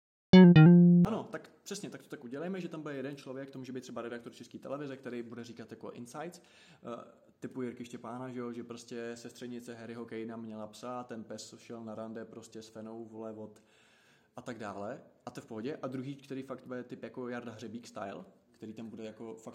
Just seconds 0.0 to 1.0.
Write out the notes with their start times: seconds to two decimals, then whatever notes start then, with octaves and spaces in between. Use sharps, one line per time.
0.33 F#3
0.44 F3
0.56 D#3
0.66 F3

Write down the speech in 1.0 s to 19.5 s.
ano, tak přesně, tak to tak udělejme, že tam bude jeden člověk, to může být třeba redaktor České televize, který bude říkat jako insights, uh, typu Jirky Štěpána, že, jo, že prostě sestřenice Harryho Kanea měla psa, ten pes šel na rande prostě s fenou, vole, od a tak dále. A to v pohodě. A druhý, který fakt bude typ jako Jarda Hřebík style, který tam bude jako fakt